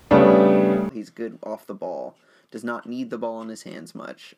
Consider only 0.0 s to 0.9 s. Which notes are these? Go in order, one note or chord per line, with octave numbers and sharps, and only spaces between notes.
C#3 G3 A3 B3 D4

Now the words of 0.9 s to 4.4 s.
He's good off the ball. Does not need the ball in his hands much.